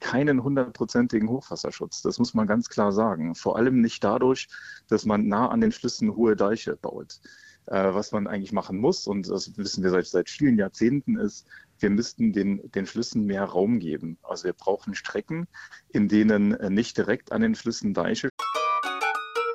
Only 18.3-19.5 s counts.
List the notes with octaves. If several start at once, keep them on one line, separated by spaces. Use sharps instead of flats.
C#6 E6
A#3 B4 D#5 D6
C#4 F#4 D#6
A4 G5 G#5 F#6
D#6
A#4 E6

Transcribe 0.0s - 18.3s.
keinen hundertprozentigen Hochwasserschutz. Das muss man ganz klar sagen. Vor allem nicht dadurch, dass man nah an den Flüssen hohe Deiche baut. Äh, was man eigentlich machen muss, und das wissen wir seit, seit vielen Jahrzehnten, ist, wir müssten den, den Flüssen mehr Raum geben. Also wir brauchen Strecken, in denen äh, nicht direkt an den Flüssen Deiche